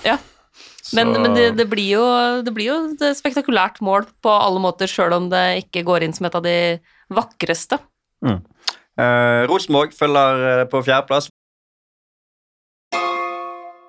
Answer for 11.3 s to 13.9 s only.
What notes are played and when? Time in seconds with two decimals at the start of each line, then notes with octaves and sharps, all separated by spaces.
12.92 F4 C5 C#6 D#6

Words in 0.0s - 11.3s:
Ja. Men, men det, det, blir jo, det blir jo et spektakulært mål på alle måter, sjøl om det ikke går inn som et av de vakreste. Eh, Rosenborg følger eh, på fjerdeplass.